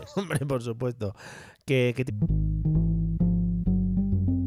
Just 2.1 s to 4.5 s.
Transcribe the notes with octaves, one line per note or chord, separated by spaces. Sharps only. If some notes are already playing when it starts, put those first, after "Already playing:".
Already playing: G#2
E3
G#1 D#3
D#3
G#1 E3
G#1 F3
G1 F#3
G3
F#2
C4